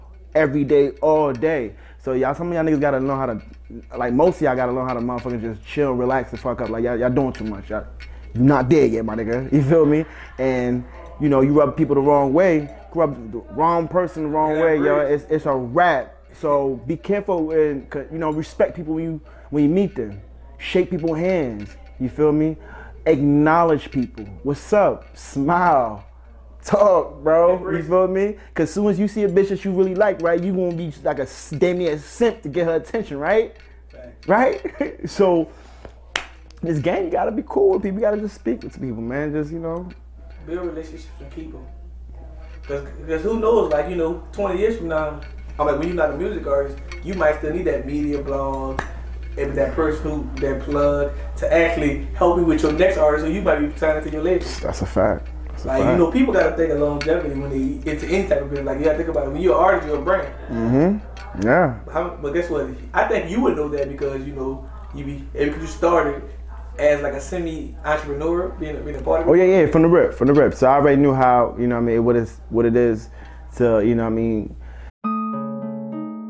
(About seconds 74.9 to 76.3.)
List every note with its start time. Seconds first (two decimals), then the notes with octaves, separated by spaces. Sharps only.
75.04 A3 D#6
75.33 C#3
75.62 A3
75.92 D#4